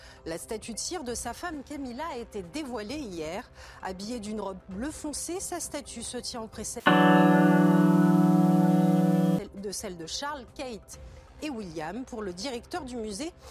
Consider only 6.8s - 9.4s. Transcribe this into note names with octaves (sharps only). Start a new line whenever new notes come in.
E3 F#3 D4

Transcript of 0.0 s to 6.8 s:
La statue de cire de sa femme Camilla a été dévoilée hier. Habillée d'une robe bleu foncé, sa statue se tient auprès